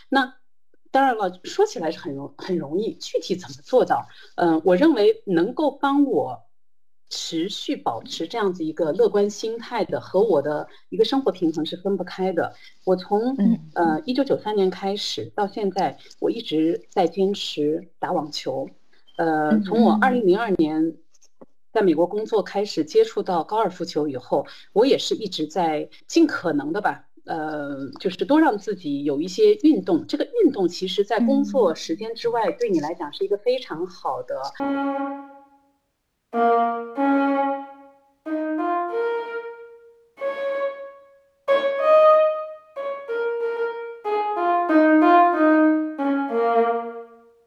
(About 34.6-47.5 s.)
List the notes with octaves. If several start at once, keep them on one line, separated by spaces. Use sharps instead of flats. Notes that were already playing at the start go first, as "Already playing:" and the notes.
Already playing: C#4
A#3
C#4
D#4
F4
A#4
C#5
C#5
D#5
C#5
A#4
A#4
G#4
F4
D#4
F4
D#4
C#4
A#3